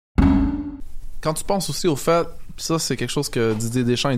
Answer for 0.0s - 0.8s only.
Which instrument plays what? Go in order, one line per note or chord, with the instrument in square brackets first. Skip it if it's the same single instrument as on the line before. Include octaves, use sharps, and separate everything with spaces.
[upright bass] C#4 D4